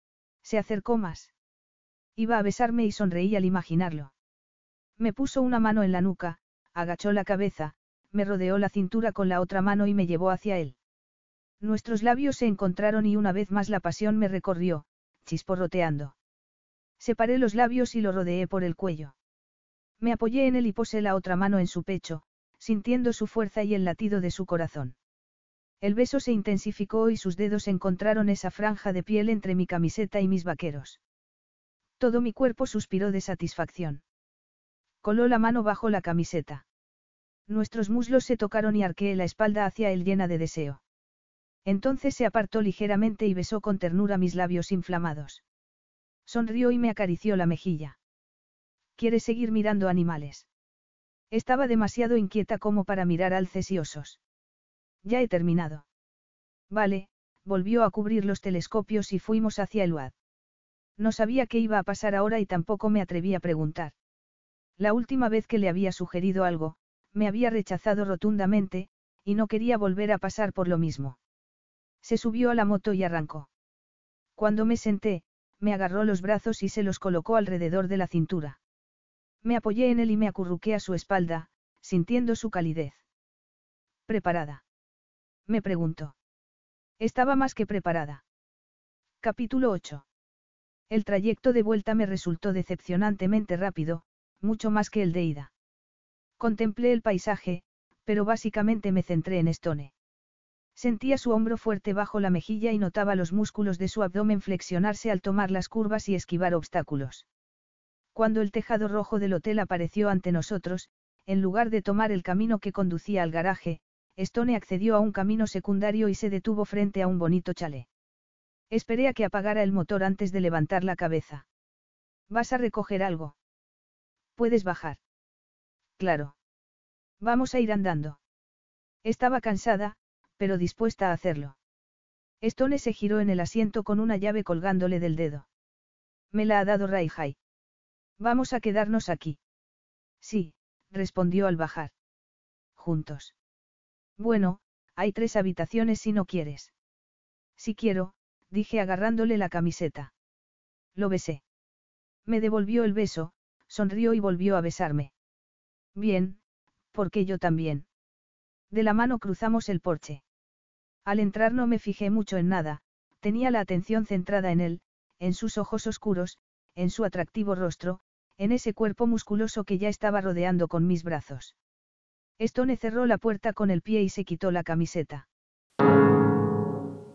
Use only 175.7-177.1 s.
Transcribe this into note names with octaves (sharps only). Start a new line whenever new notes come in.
A1 G#2 C#3